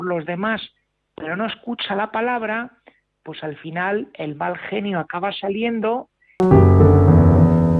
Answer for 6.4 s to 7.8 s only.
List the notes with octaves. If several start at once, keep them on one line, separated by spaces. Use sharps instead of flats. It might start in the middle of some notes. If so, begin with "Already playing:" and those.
Already playing: F#3 F#4
F#1 G4
D3 A4
E2
E2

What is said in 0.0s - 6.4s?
los demás, pero no escucha la palabra, pues al final el mal genio acaba saliendo